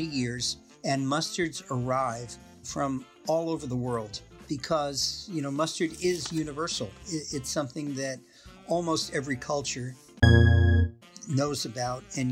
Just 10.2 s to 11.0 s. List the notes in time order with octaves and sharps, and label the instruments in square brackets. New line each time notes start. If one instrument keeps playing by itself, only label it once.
[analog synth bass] F2 [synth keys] A#2 G#6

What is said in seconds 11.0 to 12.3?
knows about and